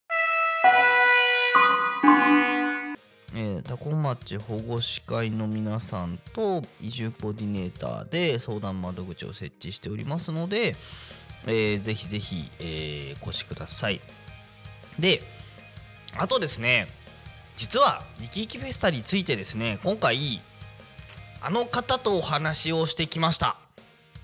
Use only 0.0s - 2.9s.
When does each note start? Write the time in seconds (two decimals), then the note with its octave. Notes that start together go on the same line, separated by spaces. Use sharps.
0.11 E5
0.64 B4 F#5
1.55 C6 D#6
2.03 B3 D4 C6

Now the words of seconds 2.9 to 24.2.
えー、タコ町保護司会の皆さんと移住コーディネーターで相談窓口を設置しておりますので、えー、ぜひぜひ、えー、お越しください。で、あとですね、実は、イキイキフェスタについてですね、今回、あの方とお話をしてきました。